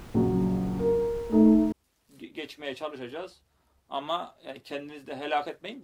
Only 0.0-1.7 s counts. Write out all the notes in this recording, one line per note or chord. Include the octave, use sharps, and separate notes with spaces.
A#1 C#3 F#3
A#4
A3 D#4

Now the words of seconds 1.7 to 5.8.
geçmeye çalışacağız ama yani kendinizi de helak etmeyin.